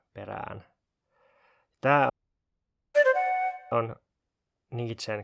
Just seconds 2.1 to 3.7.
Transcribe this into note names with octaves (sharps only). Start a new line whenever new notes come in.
D5
C5
F#5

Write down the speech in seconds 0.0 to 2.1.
perään. Tämä